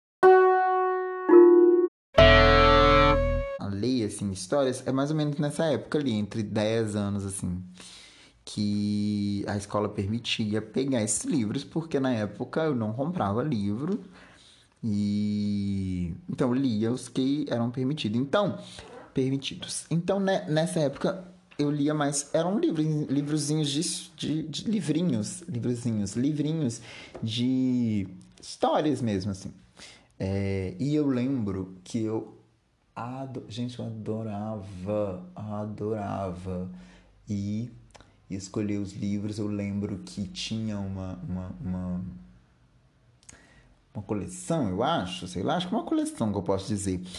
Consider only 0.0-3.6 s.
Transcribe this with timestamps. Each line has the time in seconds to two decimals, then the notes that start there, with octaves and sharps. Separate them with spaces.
0.23 F#4
1.29 D#4 F4 A#4
2.18 E1 D3 C#5 E5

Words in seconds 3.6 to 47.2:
a ler, assim, histórias, é mais ou menos nessa época ali, entre 10 anos, assim, que a escola permitia pegar esses livros, porque na época eu não comprava livro e então eu lia os que eram permitidos. Então, permitidos. Então, né, nessa época eu lia mais, eram livros, livrozinhos de, de, de livrinhos, livrozinhos, livrinhos de histórias mesmo, assim. É, e eu lembro que eu. Ado... Gente, eu adorava, adorava. E escolher os livros. Eu lembro que tinha uma, uma, uma, uma coleção, eu acho, sei lá, acho que uma coleção que eu posso dizer,